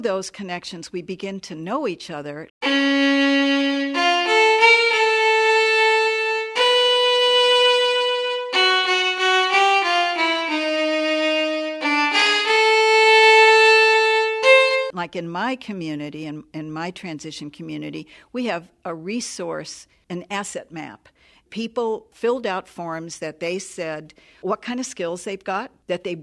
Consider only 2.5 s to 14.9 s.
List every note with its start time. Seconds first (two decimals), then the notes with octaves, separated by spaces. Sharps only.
2.62 C#4
3.94 F4
4.26 A4
4.59 A#4
4.92 A4
6.55 B4
8.52 F#4
8.86 F#4
9.18 F#4
9.51 G4
9.83 F4
10.16 E4
10.49 D#4
11.80 D4
12.13 G#4
12.46 A4
14.42 C5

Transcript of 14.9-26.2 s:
Like in my community and in, in my transition community we have a resource an asset map. People filled out forms that they said what kind of skills they've got that they'd